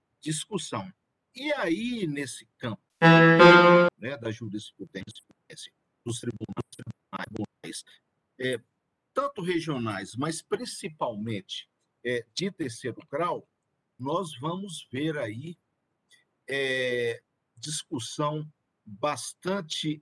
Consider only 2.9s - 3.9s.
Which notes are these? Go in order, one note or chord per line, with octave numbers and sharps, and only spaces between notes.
E3
F3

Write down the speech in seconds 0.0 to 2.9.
discussão. E aí, nesse campo